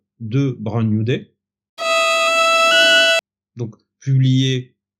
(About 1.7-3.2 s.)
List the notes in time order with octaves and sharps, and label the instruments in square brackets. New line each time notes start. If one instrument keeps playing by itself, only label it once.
[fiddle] E5 [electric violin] D#6
[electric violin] E6
F#6